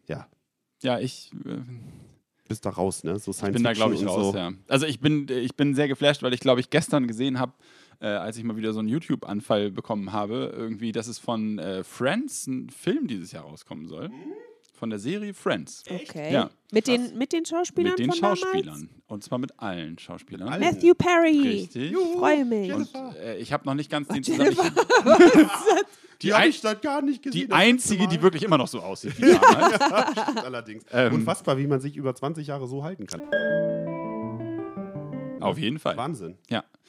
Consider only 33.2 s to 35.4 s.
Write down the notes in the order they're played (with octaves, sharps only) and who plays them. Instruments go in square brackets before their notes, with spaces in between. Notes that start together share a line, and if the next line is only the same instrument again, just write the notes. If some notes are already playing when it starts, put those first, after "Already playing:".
Already playing: [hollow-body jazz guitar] D4
[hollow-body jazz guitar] A3 [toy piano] D5
[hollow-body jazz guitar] E3
C4
E4
A3
A#2
E4
G4
G3
D3
C4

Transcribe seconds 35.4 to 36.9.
ne? Auf jeden Fall. Wahnsinn. Ja.